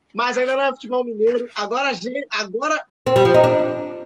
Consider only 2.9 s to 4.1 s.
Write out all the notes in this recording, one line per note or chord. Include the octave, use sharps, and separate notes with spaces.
C4
G3
F3
D#4
D4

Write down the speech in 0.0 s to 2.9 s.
mas ainda não é futebol mineiro. Agora, agora